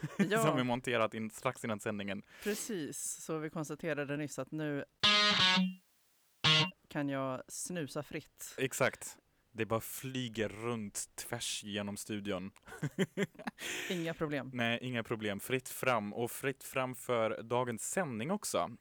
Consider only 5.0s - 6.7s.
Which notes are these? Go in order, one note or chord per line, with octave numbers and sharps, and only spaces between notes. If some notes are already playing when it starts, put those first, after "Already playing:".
G#3
F#3
D#3